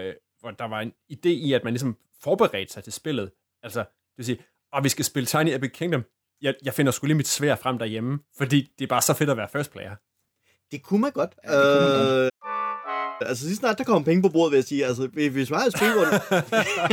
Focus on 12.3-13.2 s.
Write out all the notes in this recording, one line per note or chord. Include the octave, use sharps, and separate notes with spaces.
G#3 B4 C#5 A5 D6
C#4 G#4 D#5 E5 F#5 C6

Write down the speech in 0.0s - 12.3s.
øh, hvor der var en idé i, at man ligesom forberedte sig til spillet, altså, det vil sige, og vi skal spille Tiny Epic Kingdom, jeg, jeg finder sgu lige mit svær frem derhjemme, fordi det er bare så fedt at være first player. Det kunne man godt. Ja, kunne man godt.